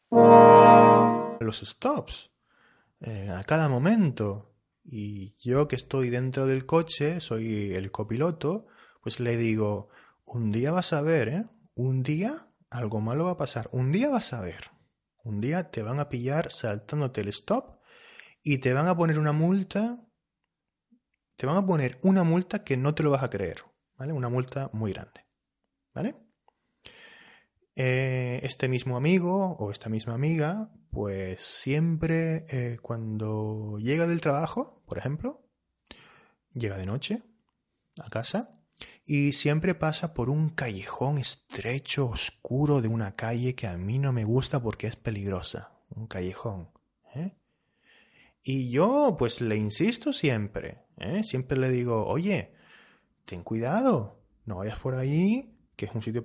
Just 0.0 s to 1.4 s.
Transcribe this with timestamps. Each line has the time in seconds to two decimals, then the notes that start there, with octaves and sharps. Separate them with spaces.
0.14 A#2 D#3 G#3 A#3